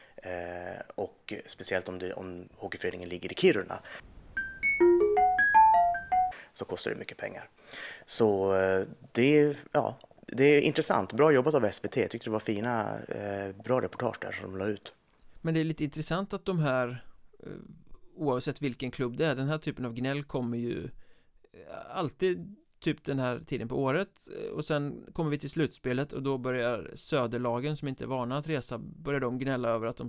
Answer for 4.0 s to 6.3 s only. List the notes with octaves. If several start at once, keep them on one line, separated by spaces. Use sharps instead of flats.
G6
C#7
F4
G#4
F#5
G#6
A5
F5
G6
F#5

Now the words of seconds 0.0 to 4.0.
Eh, och speciellt om, det, om hockeyföreningen ligger i Kiruna